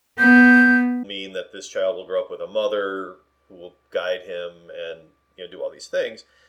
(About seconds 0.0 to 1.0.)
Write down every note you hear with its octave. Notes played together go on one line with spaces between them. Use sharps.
B3 G6